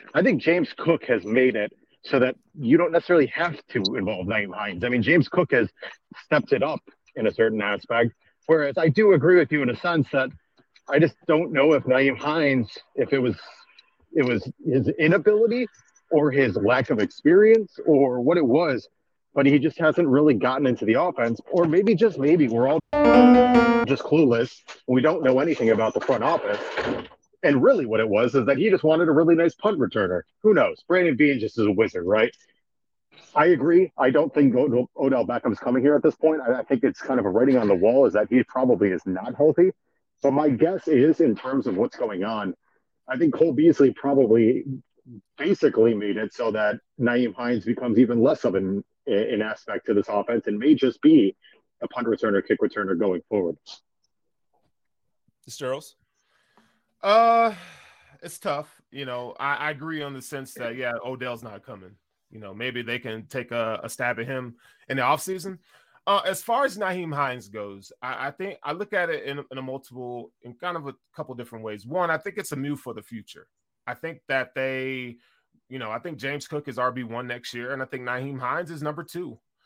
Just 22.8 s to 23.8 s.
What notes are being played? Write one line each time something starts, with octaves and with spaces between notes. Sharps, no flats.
D4
A#3
B3
B3
A#3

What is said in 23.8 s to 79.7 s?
just clueless. We don't know anything about the front office. And really, what it was is that he just wanted a really nice punt returner. Who knows? Brandon Beane just is a wizard, right? I agree. I don't think Odell Beckham's coming here at this point. I, I think it's kind of a writing on the wall is that he probably is not healthy. But my guess is, in terms of what's going on, I think Cole Beasley probably basically made it so that Nyheim Hines becomes even less of an, an aspect to this offense and may just be a punt returner, kick returner going forward. Sterles? Uh, it's tough. You know, I, I agree on the sense that, yeah, Odell's not coming. You know, maybe they can take a, a stab at him in the offseason. Uh, as far as Nyheim Hines goes, I, I think I look at it in, in, a multiple, in kind of a couple different ways. One, I think it's a move for the future. I think that they, you know, I think James Cook is RB one next year, and I think Nyheim Hines is number two.